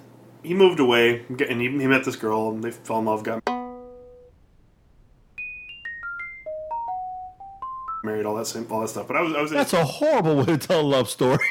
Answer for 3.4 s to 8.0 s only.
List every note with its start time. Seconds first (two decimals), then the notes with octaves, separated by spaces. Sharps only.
3.47 B3
5.38 D#7
5.69 F7
5.85 A#6
6.03 F6
6.19 C7
6.46 D#5
6.71 A#5
6.88 F#5
7.40 G5
7.62 C6
7.88 E6